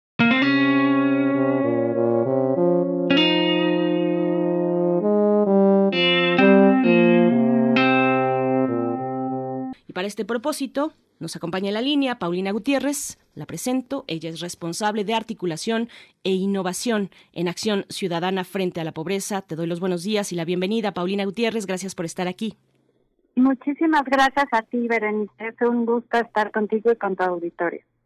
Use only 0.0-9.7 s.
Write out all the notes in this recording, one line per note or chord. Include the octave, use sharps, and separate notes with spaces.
A#3
C4
C3 C#4
C3
A#2
A#2
C3
F3
F3
C#4
D#4
G#3
G3
F3 C4
G3 C4
F3 A#3
C3
C4
A#2
C3
C3